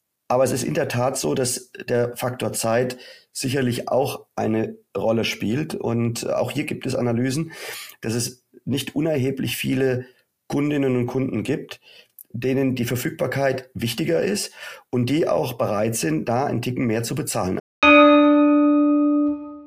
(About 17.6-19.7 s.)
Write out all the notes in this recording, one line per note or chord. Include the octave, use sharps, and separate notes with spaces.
D4 D#6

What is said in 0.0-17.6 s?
Aber es ist in der Tat so, dass der Faktor Zeit sicherlich auch eine Rolle spielt. Und auch hier gibt es Analysen, dass es nicht unerheblich viele Kundinnen und Kunden gibt, denen die Verfügbarkeit wichtiger ist und die auch bereit sind, da einen Ticken mehr zu bezahlen.